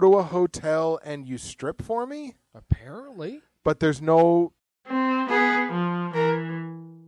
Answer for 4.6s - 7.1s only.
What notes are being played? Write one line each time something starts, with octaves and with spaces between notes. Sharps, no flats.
C4
B3 G#4
F3
E3 A#4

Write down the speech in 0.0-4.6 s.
to a hotel and you strip for me, Apparently. but there's no